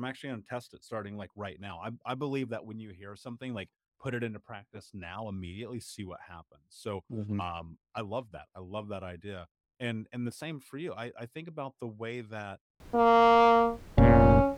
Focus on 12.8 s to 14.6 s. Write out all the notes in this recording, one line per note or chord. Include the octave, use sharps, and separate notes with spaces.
A#3
F1 A#2 C#4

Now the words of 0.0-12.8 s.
I'm actually going to test it starting like right now. I, I believe that when you hear something, like put it into practice now, immediately see what happens. So mm-hmm. um, I love that. I love that idea. And and the same for you. I, I think about the way that